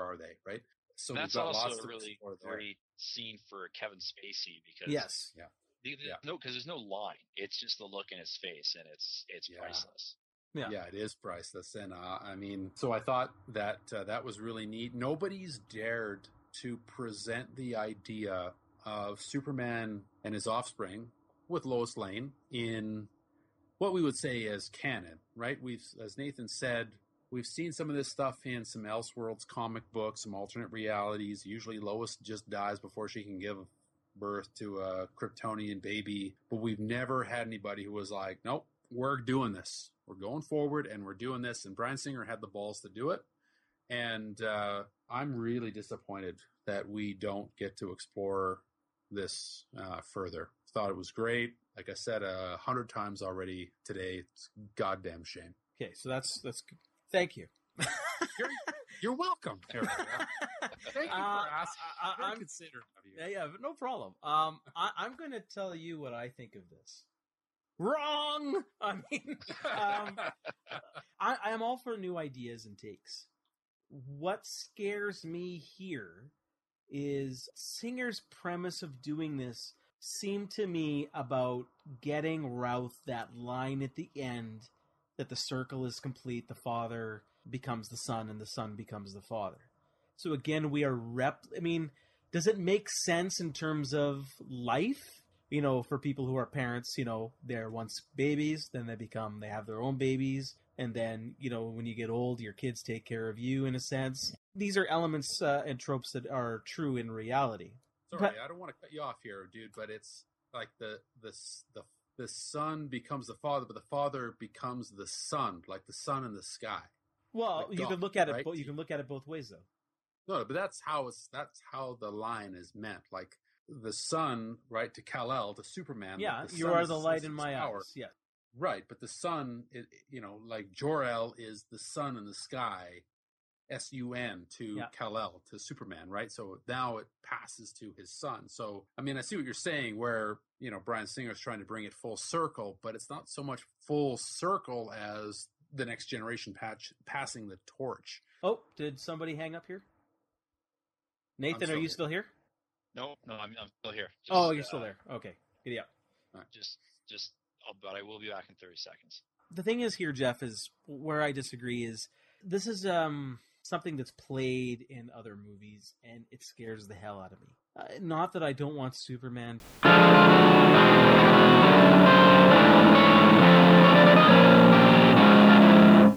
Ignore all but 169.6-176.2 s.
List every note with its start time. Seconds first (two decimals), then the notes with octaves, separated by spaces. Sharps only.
169.85 D3 F3 G#3 F4
169.99 F4
170.14 F4
170.29 F#4
170.74 E2 B2 G#3 C4
171.19 F#4
171.25 G4
171.33 F#4
171.62 F#2 D3 G3
172.06 C5
172.51 G#2 E3 A3 D4
172.95 C#5
173.39 D3 F3 A3 C4
173.84 C#5
173.95 D5
174.06 D5
174.16 D#5
174.27 A#2 F3 A#3 C#4 C#5
174.72 G4
175.16 G#2 F3 G#3 C#4 F#4
175.49 F4
175.61 E4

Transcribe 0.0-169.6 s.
are they? Right. So that's also a really great scene for Kevin Spacey because yes, yeah. The, the, yeah. No, because there's no line. It's just the look in his face, and it's it's yeah. priceless. Yeah. yeah, it is priceless, and uh, I mean, so I thought that uh, that was really neat. Nobody's dared to present the idea of Superman and his offspring with Lois Lane in what we would say as canon, right? We've, as Nathan said, we've seen some of this stuff in some Elseworlds comic books, some alternate realities. Usually, Lois just dies before she can give birth to a Kryptonian baby, but we've never had anybody who was like, "Nope, we're doing this. We're going forward and we're doing this. And Bryan Singer had the balls to do it. And uh, I'm really disappointed that we don't get to explore this uh, further. Thought it was great. Like I said a hundred times already today. It's goddamn shame. Okay, so that's that's. Thank you. you're, you're welcome. Thank you for uh, asking. I, am considerate of you. Yeah, yeah, no problem. Um, I, I'm going to tell you what I think of this wrong. I mean, um, I, I am all for new ideas and takes. What scares me here is Singer's premise of doing this seemed to me about getting Routh that line at the end that the circle is complete, the father becomes the son, and the son becomes the father. So again, we are rep. I mean, does it make sense in terms of life? you know, for people who are parents, you know, they're once babies, then they become, they have their own babies. And then, you know, when you get old, your kids take care of you in a sense. These are elements uh, and tropes that are true in reality. Sorry, but, I don't want to cut you off here, dude, but it's like the, the, the, the son becomes the father, but the father becomes the son, like the sun in the sky. Well, like you God, can look at it. Right? you can look at it both ways, though. No, but that's how it's that's how the line is meant. Like the sun, right, to Kal El, to Superman. Yeah, you are the light in my power. eyes. Yeah, right. But the sun, it, you know, like Jor El is the sun in the sky, S U N to yeah. Kal El to Superman, right? So now it passes to his son. So I mean, I see what you're saying, where you know Bryan Singer is trying to bring it full circle, but it's not so much full circle as the next generation patch passing the torch. Oh, did somebody hang up here? Nathan, are you here. still here? No, no, I'm, I'm still here. Just, oh, you're uh, still there. Okay, giddy up. Just, just, I'll, but I will be back in 30 seconds. The thing is here, Geoff, is where I disagree is this is um something that's played in other movies, and it scares the hell out of me. Uh, not that I don't want Superman